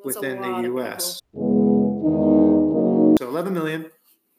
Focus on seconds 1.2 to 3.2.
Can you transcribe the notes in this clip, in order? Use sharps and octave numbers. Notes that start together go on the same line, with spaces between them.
F#2 C#3 E3 G#3 B3
E2 D#3 G#3 D#4
C#3 F#3 A#3 D#4